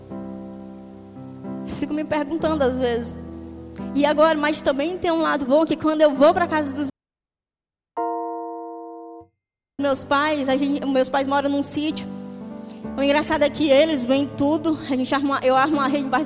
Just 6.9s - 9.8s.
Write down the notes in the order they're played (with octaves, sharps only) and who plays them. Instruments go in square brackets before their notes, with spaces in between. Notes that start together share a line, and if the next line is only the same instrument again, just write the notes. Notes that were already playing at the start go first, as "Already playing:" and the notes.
[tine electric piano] E4 A#4 F5 A#5 C6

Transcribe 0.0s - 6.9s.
fico me perguntando às vezes. E agora, mas também tem um lado bom que quando eu vou para casa dos